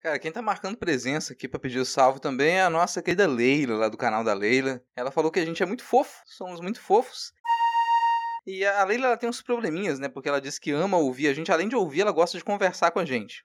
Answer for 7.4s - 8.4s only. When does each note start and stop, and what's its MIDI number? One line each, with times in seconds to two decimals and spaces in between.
7.45 8.36 82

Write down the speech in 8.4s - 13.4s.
E a Leila tem uns probleminhas, né? Porque ela disse que ama ouvir a gente. Além de ouvir, ela gosta de conversar com a gente.